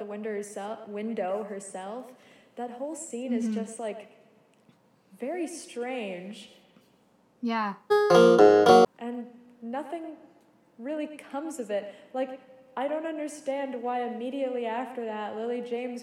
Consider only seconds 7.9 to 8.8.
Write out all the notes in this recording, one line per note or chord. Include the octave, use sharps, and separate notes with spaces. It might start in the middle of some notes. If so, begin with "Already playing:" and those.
Already playing: G#4
F3 A#3
G#2
F#3 A#3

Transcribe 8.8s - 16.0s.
And nothing really comes of it. Like I don't understand why immediately after that, Lily James